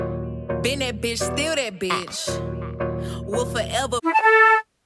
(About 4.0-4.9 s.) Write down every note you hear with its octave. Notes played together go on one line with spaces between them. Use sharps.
E4
A5
A4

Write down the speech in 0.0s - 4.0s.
Been that bitch, still that bitch. Will forever